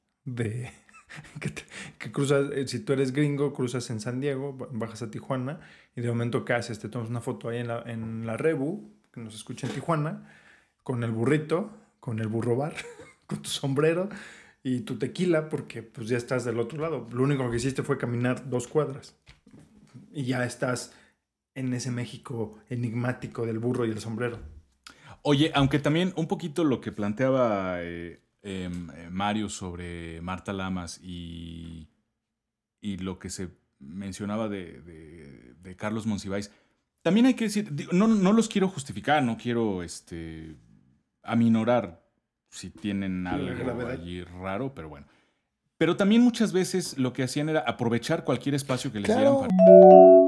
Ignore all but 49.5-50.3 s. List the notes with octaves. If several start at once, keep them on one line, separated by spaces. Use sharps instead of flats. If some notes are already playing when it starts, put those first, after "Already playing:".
Already playing: F#3
E5
F#4 D5
F#5
C#4 E5